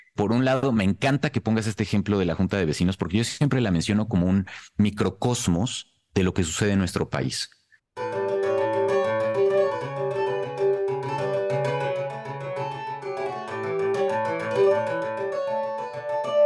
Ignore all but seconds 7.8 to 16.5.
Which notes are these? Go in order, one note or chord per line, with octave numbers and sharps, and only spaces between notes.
A2 B4
G3
G3
A2 C#5
A2
G3
G3 C#5
A2
A2
G3 C#5
G3 D5
C#5
A2
B4
C#3 C#5
G3
G3 A4
C#3 B4
C#3
G3
G3
C#3
C#3
A4
G3 B4
G3
C#3
C#3 B4
F#3
C#3
A3
C#3
F#3
C#3 A4
A3
C#3
F#3 G4
C#3 E4
F#4
A3
A2 G4
E3
A2
G3 C#5
A2
E3
A2 C#5
G3 B4
D5
A2 C#5
E3
A2
G3
D3 C#5
A3
A3
D3 B4
D3
A3
A3 D5